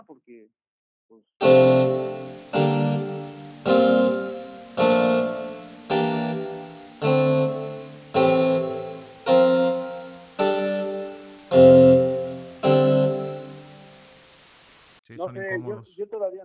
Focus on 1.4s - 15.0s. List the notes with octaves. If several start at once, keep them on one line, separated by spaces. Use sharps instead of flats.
C3 F3 A3 D4 G4
D3 G3 A#3 D4
A#2 G3 C4 F4
A#2 F3 A3 D4 A4
E3 A#3 D4 G4 D5
D3 A3 C4
A2 E3 A3 C4 G4
F3 C4 F4 A#4
G3 D4 A4 D5
F2 C3 F3
D3 G3 C4 E4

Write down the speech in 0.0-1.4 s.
porque, pues,